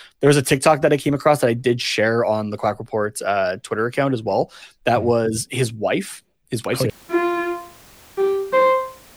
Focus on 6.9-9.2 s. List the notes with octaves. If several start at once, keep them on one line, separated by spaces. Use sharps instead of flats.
F4
G4
C5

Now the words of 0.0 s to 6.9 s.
There was a TikTok that I came across that I did share on the Quack Report uh, Twitter account as well. That was his wife, his wife's Oh, yeah.